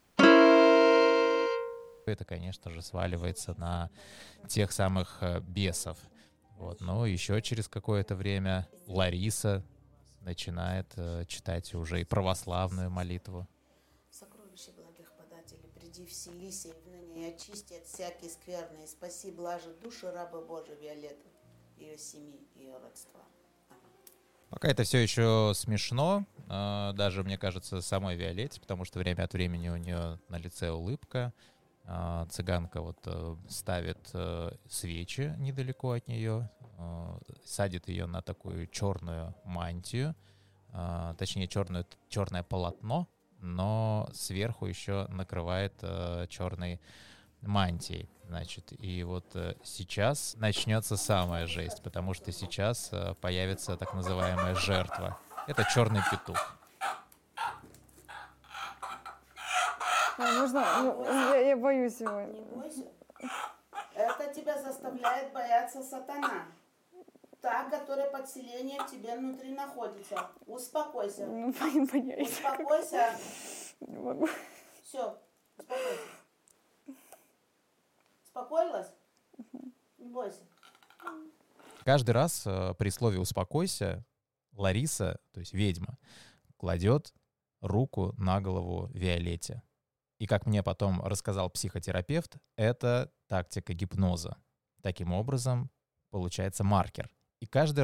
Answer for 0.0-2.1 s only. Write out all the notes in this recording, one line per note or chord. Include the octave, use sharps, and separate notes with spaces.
C#4 E4 A#4 C5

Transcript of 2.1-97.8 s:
это, конечно же, сваливается на тех самых бесов. Вот, но еще через какое-то время Лариса начинает э, читать уже и православную молитву. Сокровище благих подателей, приди вселись и ныне очисти от всякой скверны, и спаси блажи души раба Божия Виолетту, ее семьи, ее родства. Пока это все еще смешно, э, даже, мне кажется, самой Виолетте, потому что время от времени у нее на лице улыбка. Э, цыганка вот э, ставит свечи недалеко от нее, садит ее на такую черную мантию, точнее черную, черное полотно, но сверху еще накрывает черной мантией. Значит, и вот э, сейчас начнется самая жесть, потому что сейчас э, появится так называемая жертва. Это черный петух. А, нужно, ну, я, я боюсь его. Не бойся. Это тебя заставляет бояться сатана. Та, которая подселение в тебе внутри находится. Успокойся. Ну, боюсь. Успокойся. Не могу. Все, успокойся. Успокоилась? Не бойся. Каждый раз э, при слове «успокойся» Лариса, то есть ведьма, кладет руку на голову Виолетте. И как мне потом рассказал психотерапевт, это тактика гипноза. Таким образом, получается маркер. И каждый